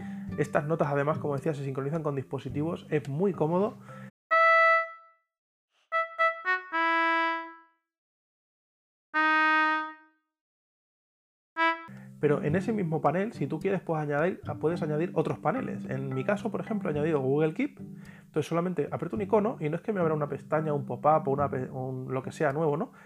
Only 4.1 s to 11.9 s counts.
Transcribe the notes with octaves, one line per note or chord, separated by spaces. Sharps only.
E5
E5
E5
F#4
E4
D#4
E4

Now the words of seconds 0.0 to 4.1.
Estas notas, además, como decía, se sincronizan con dispositivos, es muy cómodo